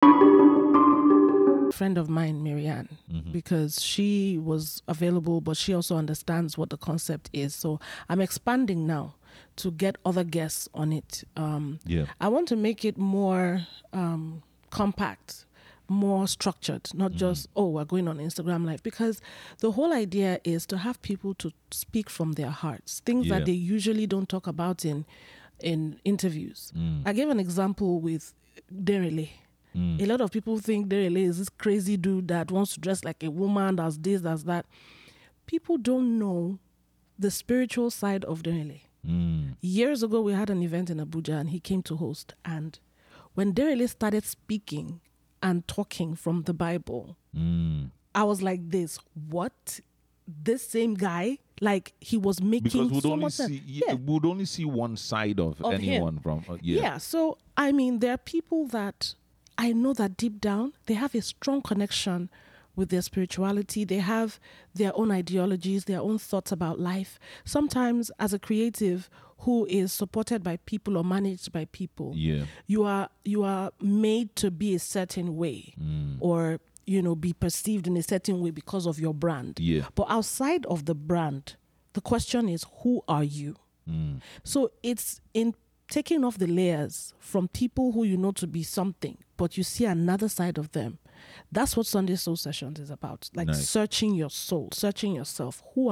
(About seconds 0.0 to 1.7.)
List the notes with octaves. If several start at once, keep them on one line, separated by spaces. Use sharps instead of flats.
D4 B5 C#6
G4
D4
D4
D4 C6 D6
D4
G4
G4
C#4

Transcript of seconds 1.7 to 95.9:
friend of mine, Marianne, Mm-hmm. because she was available, but she also understands what the concept is. So I'm expanding now to get other guests on it. Um, Yeah. I want to make it more um, compact, more structured, Mm-hmm. not just, oh, we're going on Instagram Live. Because the whole idea is to have people to speak from their hearts, things Yeah. that they usually don't talk about in in interviews. Mm. I gave an example with Denrele. Mm. A lot of people think Denrele is this crazy dude that wants to dress like a woman, does this, does that. People don't know the spiritual side of Denrele. Mm. Years ago, we had an event in Abuja and he came to host. And when Denrele started speaking and talking from the Bible, Mm. I was like, this, what? This same guy? Like he was making Because we'd so only much sense. see yeah. we'd only see one side of, Of him. anyone from uh, yeah. Yeah. So, I mean, there are people that I know that deep down they have a strong connection with their spirituality. They have their own ideologies, their own thoughts about life. Sometimes, as a creative who is supported by people or managed by people, Yeah. you are you are made to be a certain way Mm. or you know be perceived in a certain way because of your brand. Yeah. But outside of the brand, the question is who are you? Mm. So it's in taking off the layers from people who you know to be something, but you see another side of them. That's what Sunday Soul Sessions is about. Like Nice. searching your soul, searching yourself. Who